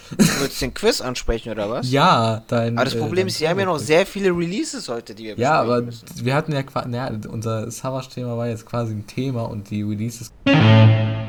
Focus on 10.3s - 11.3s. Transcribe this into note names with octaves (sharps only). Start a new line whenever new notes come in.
C#4
D#3
A2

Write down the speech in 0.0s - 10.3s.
Du willst den Quiz ansprechen, oder was? Ja, dein. Aber das äh, Problem dein ist, wir haben ja noch sehr viele Releases heute, die wir Ja, aber müssen. wir hatten ja quasi, naja, unser Savage-Thema war jetzt quasi ein Thema und die Releases